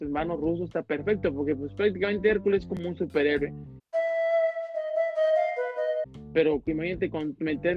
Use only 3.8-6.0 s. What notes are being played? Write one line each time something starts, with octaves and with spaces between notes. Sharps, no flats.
E5
D#5
E5
D#5
F5
B4
D#5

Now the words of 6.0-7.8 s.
Pero imagínate con meter,